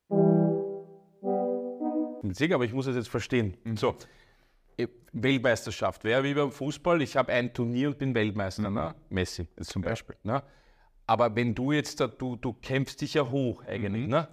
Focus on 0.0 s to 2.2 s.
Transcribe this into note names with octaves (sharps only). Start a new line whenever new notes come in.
E3 G3
G3 B3
B3 D#4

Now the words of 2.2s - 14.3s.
Bezirk, aber ich muss es jetzt verstehen. So, eh, Weltmeisterschaft wäre wie beim Fußball, ich habe ein Turnier und bin Weltmeister, ne? Messi jetzt zum Beispiel. Ne? Aber wenn du jetzt, da, du, du kämpfst dich ja hoch eigentlich, ne?